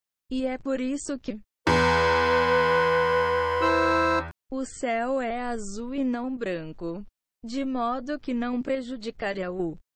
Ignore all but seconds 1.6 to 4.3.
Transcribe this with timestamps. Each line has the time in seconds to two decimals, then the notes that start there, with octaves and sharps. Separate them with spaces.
1.67 E2 B4 B5 C6
3.62 E4 C5 E6